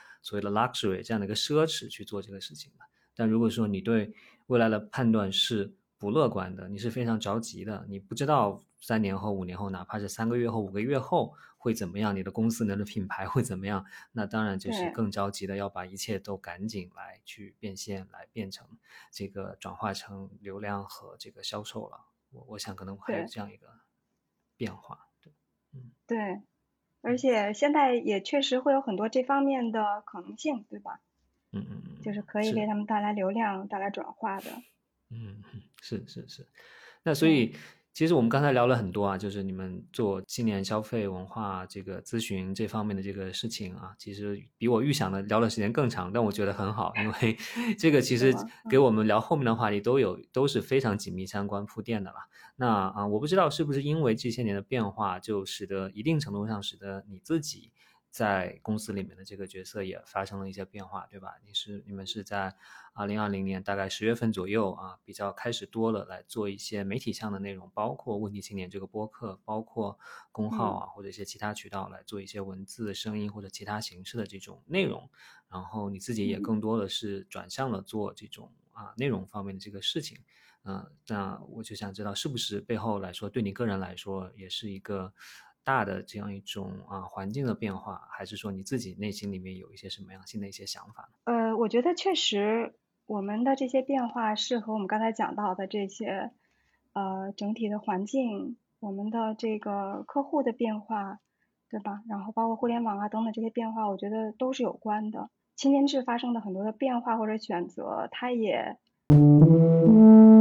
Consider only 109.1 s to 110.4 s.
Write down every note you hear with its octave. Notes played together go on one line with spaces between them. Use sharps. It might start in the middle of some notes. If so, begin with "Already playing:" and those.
Already playing: D3
E3
A3